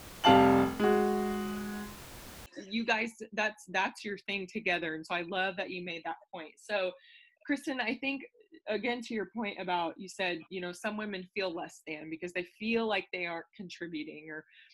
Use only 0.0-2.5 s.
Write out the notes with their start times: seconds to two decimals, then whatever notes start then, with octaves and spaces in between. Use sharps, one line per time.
0.24 F1 C3 G3 F5 A5 F#7
0.80 G#3 F#4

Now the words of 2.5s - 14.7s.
you guys that's that's your thing together and so i love that you made that point. So kristen i think again to your point about you said you know some women feel less than because they feel like they aren't contributing or